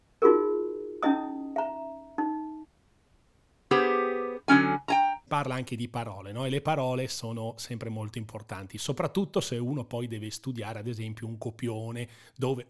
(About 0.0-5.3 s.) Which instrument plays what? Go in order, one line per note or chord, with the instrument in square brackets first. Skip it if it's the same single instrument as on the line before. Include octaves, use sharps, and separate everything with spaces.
[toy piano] D#4 F4 F#4 G#4 A#4
C#4 D#4 E4 D#5 D#6
E5 A#5
D#4
[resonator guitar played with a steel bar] B3 G4 G#4 C5
D3 F#3 C#4 G#5
G5 G#5 A#5